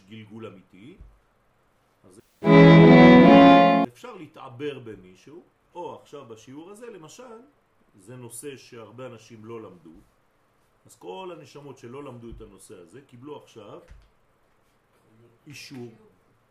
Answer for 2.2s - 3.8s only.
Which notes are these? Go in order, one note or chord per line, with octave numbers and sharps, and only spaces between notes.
E3 G#3 C#4 E4
F#3 B3 E4
F3 A3 C#4 F4